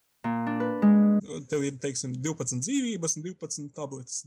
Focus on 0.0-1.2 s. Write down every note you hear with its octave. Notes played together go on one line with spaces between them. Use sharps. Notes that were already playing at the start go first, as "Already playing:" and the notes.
A#2
D4
B4
G#3